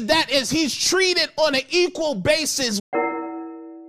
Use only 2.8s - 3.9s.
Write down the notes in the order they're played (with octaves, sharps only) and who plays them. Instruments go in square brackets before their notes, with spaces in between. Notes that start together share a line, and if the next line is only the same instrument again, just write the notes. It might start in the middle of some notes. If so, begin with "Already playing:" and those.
[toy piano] E4 A#4 D5 F#5